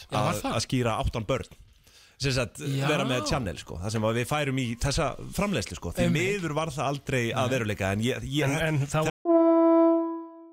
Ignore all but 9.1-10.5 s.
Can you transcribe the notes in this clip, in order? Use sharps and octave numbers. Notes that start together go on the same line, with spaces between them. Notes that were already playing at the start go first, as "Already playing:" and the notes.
E4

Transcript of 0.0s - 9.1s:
Já, var að, það? að skýra áttan börn sagt vera með channel sko það sem við færum í þessa framleyslu sko því miður var það aldrei að veruleika en ég, ég En, en það